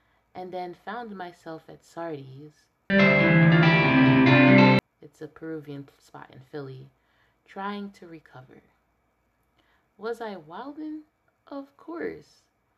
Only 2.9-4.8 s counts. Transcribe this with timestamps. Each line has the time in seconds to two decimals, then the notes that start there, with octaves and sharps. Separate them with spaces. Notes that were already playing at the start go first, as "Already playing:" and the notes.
Already playing: G3
2.99 D2 C5 E5
3.20 E3
3.42 D2
3.52 F4
3.63 D2 E4 G4
3.84 C3
4.06 C3
4.26 C3 D4 F4
4.48 G3
4.58 A4 C5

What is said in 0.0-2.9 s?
and then found myself at Sardi's